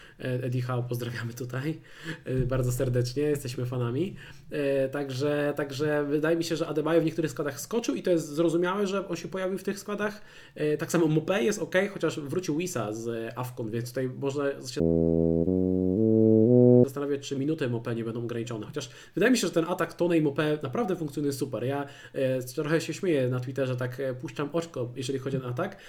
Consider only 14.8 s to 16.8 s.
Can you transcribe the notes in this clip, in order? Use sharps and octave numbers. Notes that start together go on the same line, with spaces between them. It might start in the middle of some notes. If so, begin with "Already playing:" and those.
Already playing: E2
F#2
A2
B2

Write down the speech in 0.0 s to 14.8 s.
Eddie Howe pozdrawiamy tutaj bardzo serdecznie, jesteśmy fanami. E, także, także wydaje mi się, że Adebayo w niektórych składach skoczył i to jest zrozumiałe, że on się pojawił w tych składach. E, tak samo Mopé jest ok, chociaż wrócił Wisa z Afkon, więc tutaj można się